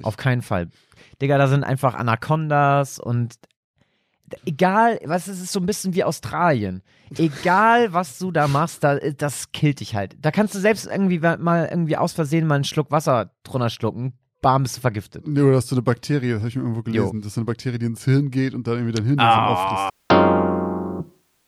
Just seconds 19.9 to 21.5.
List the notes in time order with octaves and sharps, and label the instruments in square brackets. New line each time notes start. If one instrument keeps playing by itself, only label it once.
[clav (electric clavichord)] F#2 G#3 C4 C#4 D#4 F4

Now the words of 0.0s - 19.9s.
Auf keinen Fall. Digga, da sind einfach Anacondas und egal, was es ist so ein bisschen wie Australien. Egal, was du da machst, da, das killt dich halt. Da kannst du selbst irgendwie mal irgendwie aus Versehen mal einen Schluck Wasser drunter schlucken, bam, bist du vergiftet. Nee, oder hast du eine Bakterie, das habe ich mir irgendwo gelesen, Jo. das ist eine Bakterie, die ins Hirn geht und dann irgendwie dein Hirn Ah, auffrisst